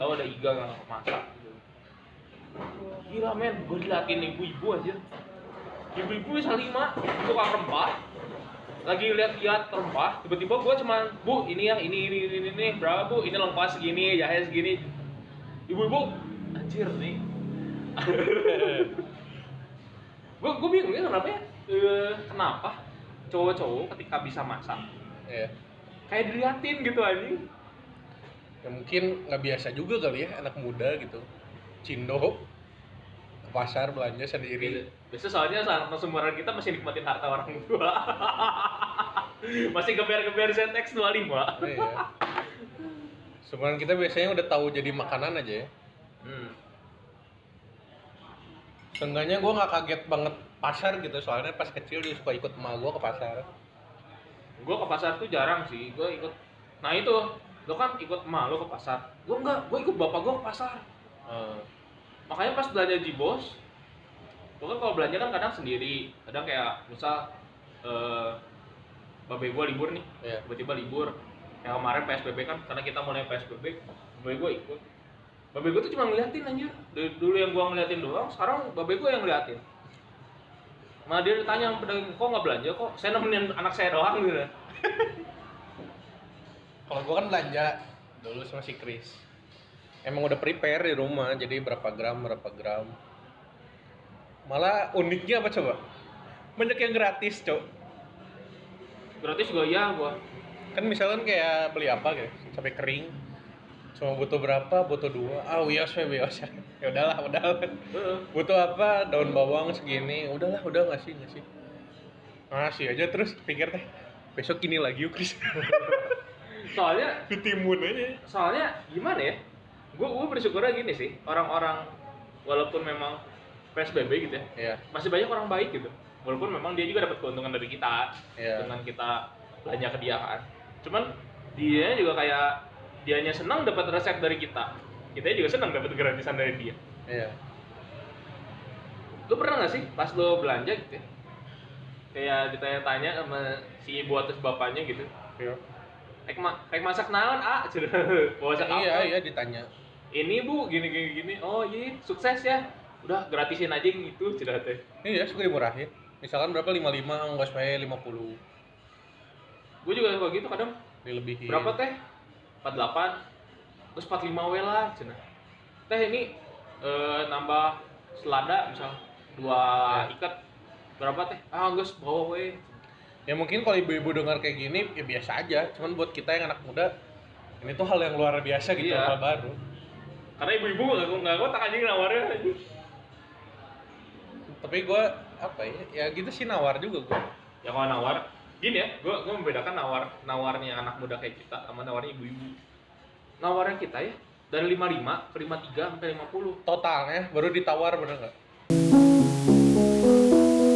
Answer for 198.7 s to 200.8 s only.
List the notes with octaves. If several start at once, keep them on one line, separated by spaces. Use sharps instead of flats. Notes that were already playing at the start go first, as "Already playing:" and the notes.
Already playing: C#3 E3
C#4
C#3
C#2
G#3
B3
E4
B3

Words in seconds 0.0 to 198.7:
tahu ada iga nggak masak. Gitu. Gila men, gue diliatin ibu-ibu aja. Ibu-ibu bisa lima, tukang rempah. Lagi lihat-lihat rempah, tiba-tiba gue cuman, bu ini ya, ini, ini, ini, ini, ini, berapa bu? Ini lengkuas segini, jahe segini. Ibu-ibu, anjir nih. gue gue bingung ya kenapa ya? Eh, kenapa cowok-cowok ketika bisa masak Iya. kayak diliatin gitu anjing Ya mungkin nggak biasa juga kali ya anak muda gitu. Cindo ke pasar belanja sendiri. Biasa soalnya saat sumuran kita masih nikmatin harta orang tua. masih geber-geber ZX 25. Iya. Sebenarnya kita biasanya udah tahu jadi makanan aja ya. Hmm. Seenggaknya gue nggak kaget banget pasar gitu soalnya pas kecil dia suka ikut emak gue ke pasar. Gue ke pasar tuh jarang sih. Gue ikut. Nah itu, lo kan ikut emak lo ke pasar. Gue enggak, gue ikut bapak gue ke pasar. Eh, Makanya pas belanja di bos, gue kan kalau belanja kan kadang sendiri. Kadang kayak misal eh babe gue libur nih, Iya. tiba-tiba libur. Yang kemarin PSBB kan, karena kita mulai PSBB, babe gue ikut. Babe gue tuh cuma ngeliatin anjir. Dari dulu yang gue ngeliatin doang, sekarang babe gue yang ngeliatin. Malah dia ditanya sama pedagang, kok nggak belanja kok? Saya nemenin anak saya doang gitu. Kalau gue kan belanja dulu sama si Chris. Emang udah prepare di rumah, jadi berapa gram berapa gram. Malah uniknya apa coba? Banyak yang gratis, cok. Gratis iya gua. Kan misalkan kayak beli apa gitu, sampai kering. Cuma butuh berapa? Butuh dua. Ah, wios ya, wios ya. Udahlah, udahlah. Butuh apa? Daun bawang segini. Udahlah, udah ngasih, ngasih. Ngasih aja terus pikir teh. Besok ini lagi yuk, Chris. Soalnya Ditimun aja. soalnya gimana ya gue gue bersyukurnya gini sih orang-orang walaupun memang psbb gitu ya Iya. masih banyak orang baik gitu walaupun memang dia juga dapat keuntungan dari kita Iya. dengan kita belanja ke dia kan cuman dia juga kayak dianya senang dapat resep dari kita kita juga senang dapat gratisan dari dia Iya. lu pernah nggak sih pas lu belanja gitu ya kayak ditanya-tanya sama si ibu atau si bapaknya gitu Iya. rek, ma rek masak naon ah Cenah. masak apa Iya, iya ditanya. ini bu gini gini gini oh iya sukses ya udah gratisin aja gitu cerita teh Iya, suka dimurahin. Misalkan berapa 55, enggak supaya 50 gue juga suka gitu kadang dilebihin. berapa teh 48 terus 45 we lah cina teh ini eh, nambah selada misal dua Ya. ikat berapa teh ah enggak bawa we Ya mungkin kalau ibu-ibu dengar kayak gini ya biasa aja. Cuman buat kita yang anak muda ini tuh hal yang luar biasa gitu, Iya. hal baru. karena ibu-ibu nggak nggak ngotak aja nawarnya Tapi gua apa ya? Ya gitu sih nawar juga gua. ya kalau nawar gini ya gue gue membedakan nawar nawarnya anak muda kayak kita sama nawarnya ibu-ibu. Nawarnya kita ya dari 55 ke 53 sampai 50 Totalnya baru ditawar bener nggak?